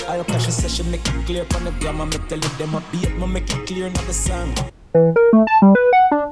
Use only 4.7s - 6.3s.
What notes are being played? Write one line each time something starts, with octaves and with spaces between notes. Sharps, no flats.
E3
A#4
A3
A5
G3
B4
F#5
D4